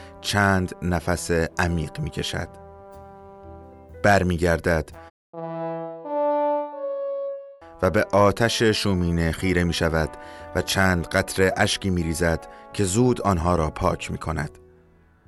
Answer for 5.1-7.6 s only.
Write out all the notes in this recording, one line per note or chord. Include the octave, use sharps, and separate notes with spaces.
E3
D4
C#5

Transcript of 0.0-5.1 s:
چند نفس عمیق می کشد برمیگردد